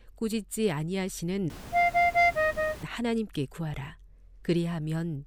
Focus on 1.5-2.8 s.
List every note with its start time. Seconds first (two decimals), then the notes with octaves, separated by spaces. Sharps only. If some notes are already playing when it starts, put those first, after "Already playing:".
1.73 F5
1.93 F5
2.14 F5
2.35 D#5
2.56 D#5